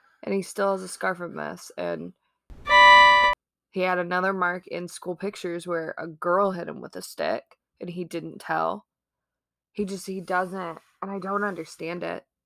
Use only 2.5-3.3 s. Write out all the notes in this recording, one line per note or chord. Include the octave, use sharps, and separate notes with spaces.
D5 B5